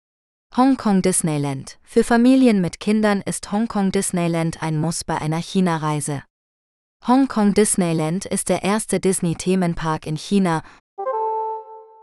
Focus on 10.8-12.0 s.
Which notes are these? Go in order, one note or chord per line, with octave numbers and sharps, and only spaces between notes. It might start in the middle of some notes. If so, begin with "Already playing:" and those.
G4
C5
A4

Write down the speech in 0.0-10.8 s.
Hongkong Disneyland. Für Familien mit Kindern ist Hongkong Disneyland ein Muss bei einer China-Reise. Hongkong Disneyland ist der erste Disney-Themenpark in China